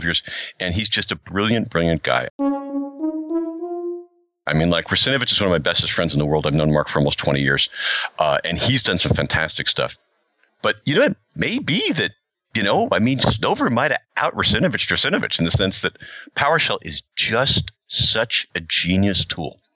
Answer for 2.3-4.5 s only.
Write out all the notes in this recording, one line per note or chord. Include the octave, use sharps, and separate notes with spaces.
C#4
C#4
D#4
E4
F4